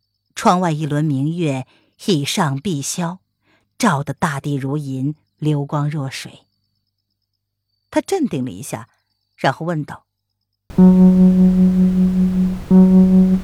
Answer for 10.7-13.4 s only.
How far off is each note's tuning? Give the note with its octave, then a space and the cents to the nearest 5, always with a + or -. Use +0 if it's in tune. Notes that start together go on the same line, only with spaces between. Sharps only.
F#3 -5
F#3 +15